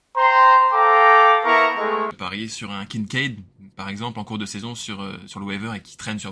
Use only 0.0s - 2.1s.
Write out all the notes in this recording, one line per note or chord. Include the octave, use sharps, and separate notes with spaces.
C5 G5 A#5 C6
A4 F5 G5 A#5 D6
B3 E4 A#4 A#5 C#6
G#3 A3